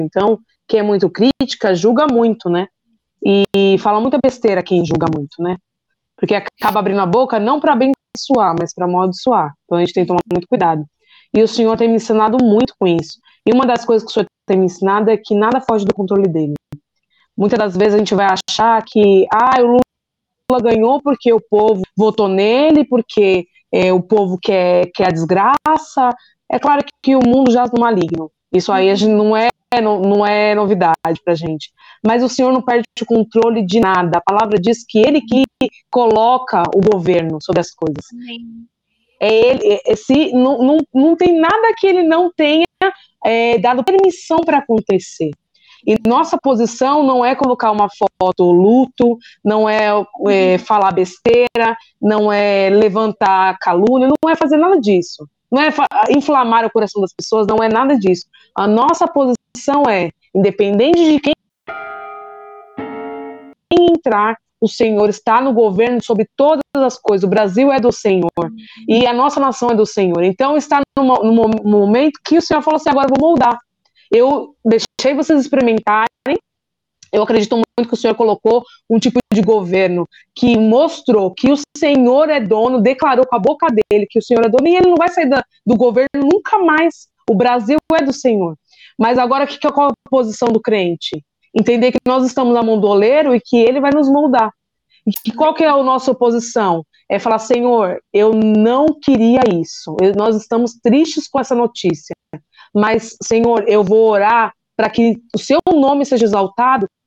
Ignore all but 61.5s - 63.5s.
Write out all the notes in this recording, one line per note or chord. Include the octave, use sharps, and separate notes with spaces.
G#4 E5 F5 G5 F6
C#4 A4 D#5 F5 A#5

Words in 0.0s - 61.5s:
Então, quem é muito crítica julga muito, né? E, e fala muita besteira quem julga muito, né? Porque acaba abrindo a boca não para abençoar, mas para amaldiçoar. Então a gente tem que tomar muito cuidado. E o Senhor tem me ensinado muito com isso. E uma das coisas que o Senhor tem me ensinado é que nada foge do controle dele. Muitas das vezes a gente vai achar que, ah, o ganhou porque o povo votou nele, porque é, o povo quer, quer a desgraça. É claro que o mundo já é maligno. Isso aí a gente não é, não, não é novidade pra gente. Mas o Senhor não perde o controle de nada. A palavra diz que ele que coloca o governo sobre as coisas. É ele, é, se, não, não, não tem nada que ele não tenha é, dado permissão para acontecer. E nossa posição não é colocar uma foto luto, não é, é, falar besteira, não é levantar calúnia, não é fazer nada disso. Não é inflamar o coração das pessoas, não é nada disso. A nossa posição é, independente de quem